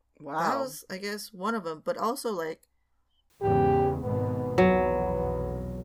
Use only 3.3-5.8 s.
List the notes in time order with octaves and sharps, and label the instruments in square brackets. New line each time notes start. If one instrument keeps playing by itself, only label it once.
[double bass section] E2 G#2 C#3 [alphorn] G4
[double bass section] G#1 G#2 B2 [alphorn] B3
[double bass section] F1 B1 E2 [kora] F#3